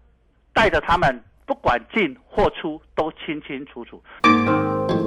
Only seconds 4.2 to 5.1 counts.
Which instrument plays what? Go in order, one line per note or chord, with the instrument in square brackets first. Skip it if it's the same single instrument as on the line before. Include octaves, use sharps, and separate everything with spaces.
[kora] G#2 [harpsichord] A#3 [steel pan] D6
[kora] D#3 C4
[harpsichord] F2 A2